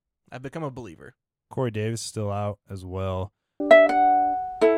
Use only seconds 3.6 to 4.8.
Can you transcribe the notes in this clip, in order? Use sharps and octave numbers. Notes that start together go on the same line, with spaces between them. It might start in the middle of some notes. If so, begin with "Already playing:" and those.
Already playing: D4 G4
E5
F#5
E4 A4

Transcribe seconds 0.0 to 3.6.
I've become a believer. Corey Davis is still out as well.